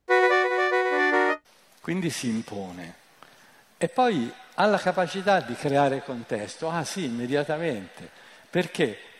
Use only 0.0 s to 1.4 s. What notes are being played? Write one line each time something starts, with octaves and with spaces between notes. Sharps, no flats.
F#4 B4
B4
F#4 D5
B4
F#4
D5
F#4 B4
B4
D4
D5
F#4 A#4
D#5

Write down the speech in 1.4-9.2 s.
Quindi si impone. E poi ha la capacità di creare contesto. Ah sì, immediatamente, perché